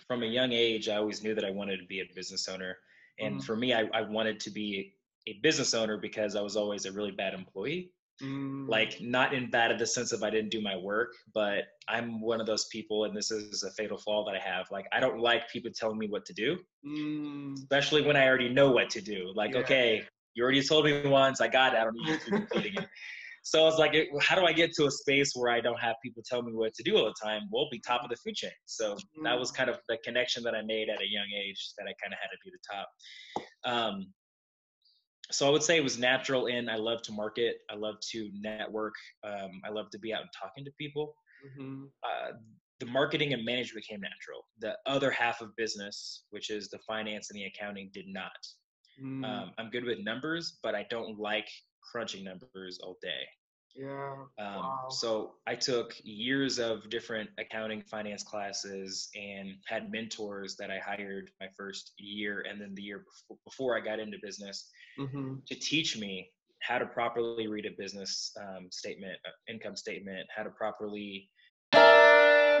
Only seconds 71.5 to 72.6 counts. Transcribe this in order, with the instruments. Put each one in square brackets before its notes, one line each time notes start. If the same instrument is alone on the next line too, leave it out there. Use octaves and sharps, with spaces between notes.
[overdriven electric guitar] D4 [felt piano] A#4 E5 G#5